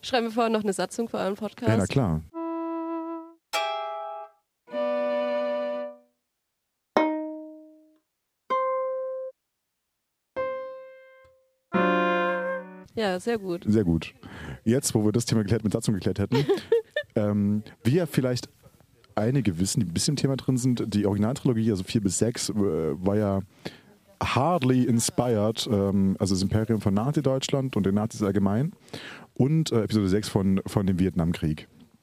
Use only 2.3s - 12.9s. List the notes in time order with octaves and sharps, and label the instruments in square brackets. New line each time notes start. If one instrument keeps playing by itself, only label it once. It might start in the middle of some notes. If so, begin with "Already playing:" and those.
[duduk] E4
[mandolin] G4 G#4 E5 D6
[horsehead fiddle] B3 D5
[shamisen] D#4
[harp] C5
[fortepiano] C5
[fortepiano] F#3 D4 [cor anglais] F4 [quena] C5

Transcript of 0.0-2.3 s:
Schreiben wir vorher noch eine Satzung für euren Podcast? Ja, na klar.